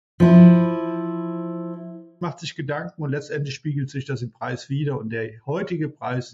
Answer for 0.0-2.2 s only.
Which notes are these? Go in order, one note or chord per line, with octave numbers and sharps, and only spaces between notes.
F3 E4